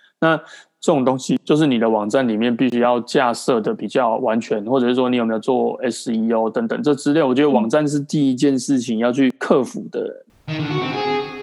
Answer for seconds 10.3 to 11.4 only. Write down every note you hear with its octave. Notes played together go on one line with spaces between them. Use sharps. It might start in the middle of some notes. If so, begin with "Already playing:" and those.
D#3
D3
F#4
C4
G#4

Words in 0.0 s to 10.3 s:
那 这种东西就是你的网站里面必须要架设的比较完全，或者是说你有没有做 SEO 等等这资料。我觉得网站是第一件事情要去克服的。